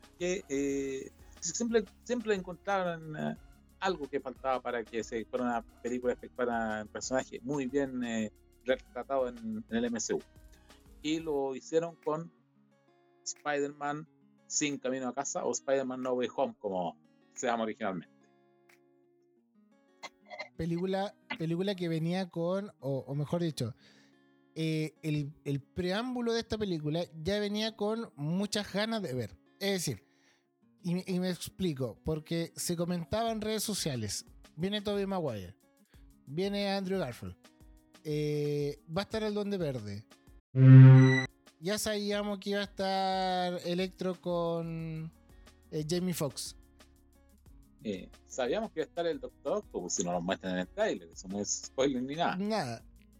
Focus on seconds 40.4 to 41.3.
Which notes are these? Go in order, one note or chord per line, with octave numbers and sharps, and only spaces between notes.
C3
B6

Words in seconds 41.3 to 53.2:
Ya sabíamos que iba a estar Electro con eh, Jamie Foxx. Eh, sabíamos que iba a estar el Doctor Octopus si no lo muestran en el trailer, eso no es spoiler ni nada. Nada.